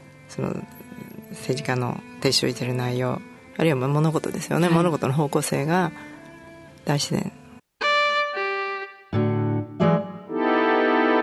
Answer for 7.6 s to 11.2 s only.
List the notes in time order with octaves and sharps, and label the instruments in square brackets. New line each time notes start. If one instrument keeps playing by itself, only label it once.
[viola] D5
G4
[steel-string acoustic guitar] A2 D3 F#4
E3 F#3 G#3 G#4 D5 E5
[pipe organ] B3 D#4 E4 G4 A4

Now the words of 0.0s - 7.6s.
その政治家の提唱している内容。あるいは物事ですよね、はい、物事の方向性が大自然